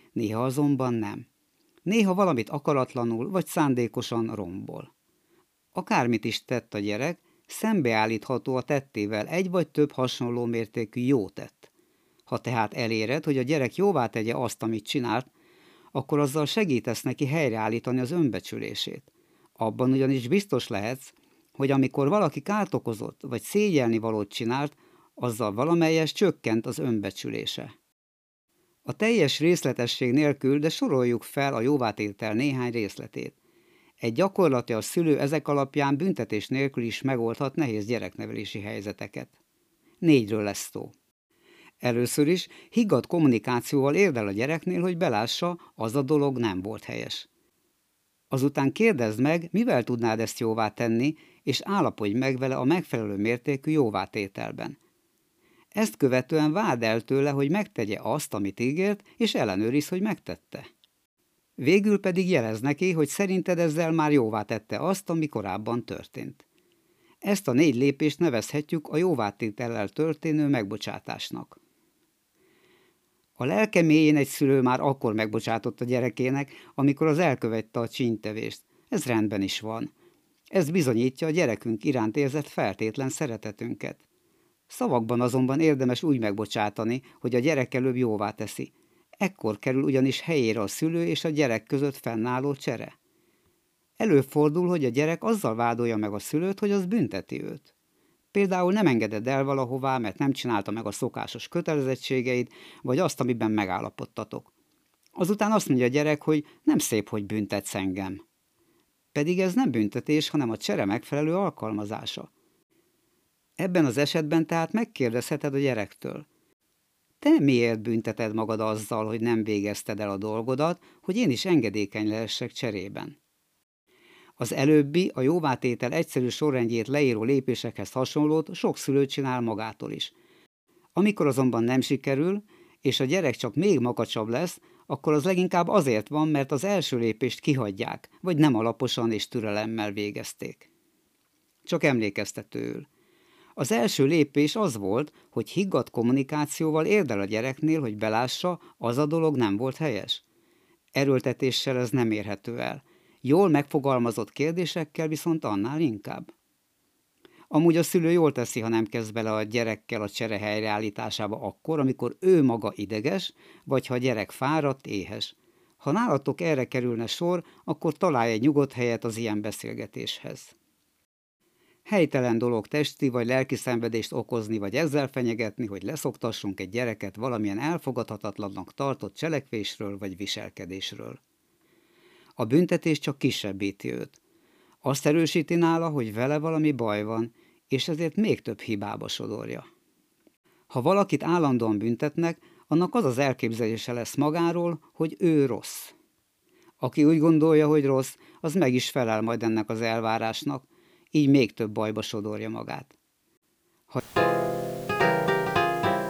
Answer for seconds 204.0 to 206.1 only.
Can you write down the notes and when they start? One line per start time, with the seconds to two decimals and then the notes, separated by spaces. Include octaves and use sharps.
204.16 C3 E3 G#3 F4 G#4
204.89 G#4
205.00 C#3 E3 G3 G4 A#4
205.28 G4 A#4
205.46 G4
205.56 F4 G#4
205.83 C#3 G3 C4 E4 G4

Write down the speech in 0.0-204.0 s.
néha azonban nem. Néha valamit akaratlanul vagy szándékosan rombol. Akármit is tett a gyerek, szembeállítható a tettével egy vagy több hasonló mértékű jó tett. Ha tehát eléred, hogy a gyerek jóvá tegye azt, amit csinált, akkor azzal segítesz neki helyreállítani az önbecsülését. Abban ugyanis biztos lehetsz, hogy amikor valaki kárt okozott, vagy szégyelni valót csinált, azzal valamelyes csökkent az önbecsülése. A teljes részletesség nélkül, de soroljuk fel a jóvátétel néhány részletét. Egy gyakorlati a szülő ezek alapján büntetés nélkül is megoldhat nehéz gyereknevelési helyzeteket. Négyről lesz szó. Először is higgadt kommunikációval érdel a gyereknél, hogy belássa, az a dolog nem volt helyes. Azután kérdezd meg, mivel tudnád ezt jóvá tenni, és állapodj meg vele a megfelelő mértékű jóvátételben. Ezt követően vád el tőle, hogy megtegye azt, amit ígért, és ellenőriz, hogy megtette. Végül pedig jelez neki, hogy szerinted ezzel már jóvá tette azt, ami korábban történt. Ezt a négy lépést nevezhetjük a jóvátétellel történő megbocsátásnak. A lelke mélyén egy szülő már akkor megbocsátott a gyerekének, amikor az elkövette a csíntevést. Ez rendben is van. Ez bizonyítja a gyerekünk iránt érzett feltétlen szeretetünket. Szavakban azonban érdemes úgy megbocsátani, hogy a gyerek előbb jóvá teszi. Ekkor kerül ugyanis helyére a szülő és a gyerek között fennálló csere. Előfordul, hogy a gyerek azzal vádolja meg a szülőt, hogy az bünteti őt. Például nem engeded el valahová, mert nem csinálta meg a szokásos kötelezettségeid, vagy azt, amiben megállapodtatok. Azután azt mondja a gyerek, hogy nem szép, hogy büntetsz engem. Pedig ez nem büntetés, hanem a csere megfelelő alkalmazása. Ebben az esetben tehát megkérdezheted a gyerektől. Te miért bünteted magad azzal, hogy nem végezted el a dolgodat, hogy én is engedékeny lehessek cserében? Az előbbi, a jóvátétel egyszerű sorrendjét leíró lépésekhez hasonlót sok szülő csinál magától is. Amikor azonban nem sikerül, és a gyerek csak még makacsabb lesz, akkor az leginkább azért van, mert az első lépést kihagyják, vagy nem alaposan és türelemmel végezték. Csak emlékeztetőül. Az első lépés az volt, hogy higgadt kommunikációval érdel a gyereknél, hogy belássa, az a dolog nem volt helyes. Erőltetéssel ez nem érhető el. Jól megfogalmazott kérdésekkel viszont annál inkább. Amúgy a szülő jól teszi, ha nem kezd bele a gyerekkel a csere helyreállításába akkor, amikor ő maga ideges, vagy ha a gyerek fáradt, éhes. Ha nálatok erre kerülne sor, akkor találj egy nyugodt helyet az ilyen beszélgetéshez. Helytelen dolog testi vagy lelki szenvedést okozni, vagy ezzel fenyegetni, hogy leszoktassunk egy gyereket valamilyen elfogadhatatlannak tartott cselekvésről vagy viselkedésről. A büntetés csak kisebbíti őt. Azt erősíti nála, hogy vele valami baj van, és ezért még több hibába sodorja. Ha valakit állandóan büntetnek, annak az az elképzelése lesz magáról, hogy ő rossz. Aki úgy gondolja, hogy rossz, az meg is felel majd ennek az elvárásnak, így még több bajba sodorja magát. Ha